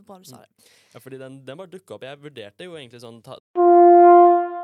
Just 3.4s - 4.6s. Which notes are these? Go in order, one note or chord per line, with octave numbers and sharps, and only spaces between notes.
F4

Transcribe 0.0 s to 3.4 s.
bra du sa det. Ja, fordi den, den bare dukka opp. Jeg vurderte jo egentlig sånn ta,